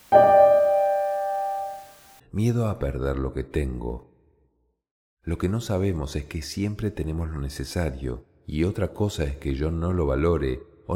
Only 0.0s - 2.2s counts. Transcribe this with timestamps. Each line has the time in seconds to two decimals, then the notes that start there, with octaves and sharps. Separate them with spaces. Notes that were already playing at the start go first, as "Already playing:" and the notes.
0.12 D5 D#5 G5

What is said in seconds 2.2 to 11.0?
miedo a perder lo que tengo. Lo que no sabemos es que siempre tenemos lo necesario y otra cosa es que yo no lo valore o